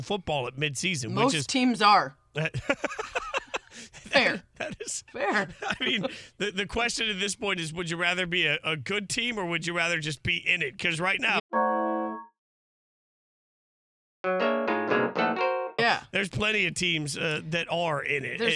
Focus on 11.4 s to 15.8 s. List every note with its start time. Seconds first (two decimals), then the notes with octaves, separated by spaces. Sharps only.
11.53 A3 E4 C5 D5 F#5 A#5 C#6 G#6
14.24 F#3
14.40 G#3 A#3 D4 C#5 E5
14.68 A2 G#3 D#4 F4
14.88 C2 G#2 B2 D3 G#3 A#3
15.16 A#1 D#3 E3 A3 A4 F#5
15.36 F#4 A#4 C5